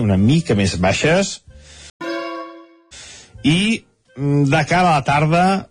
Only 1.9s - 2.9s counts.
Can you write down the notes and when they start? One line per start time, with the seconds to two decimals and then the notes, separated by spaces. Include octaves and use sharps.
2.01 E4
2.04 C5
2.07 C#5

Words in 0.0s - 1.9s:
una mica més baixes,